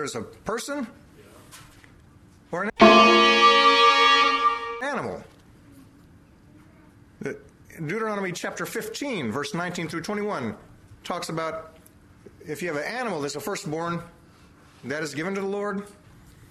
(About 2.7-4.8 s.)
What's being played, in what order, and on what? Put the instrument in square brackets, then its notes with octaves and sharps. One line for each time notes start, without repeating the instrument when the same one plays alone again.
[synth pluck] A3 F4 [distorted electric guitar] C#4 [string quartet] A#4 [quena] D6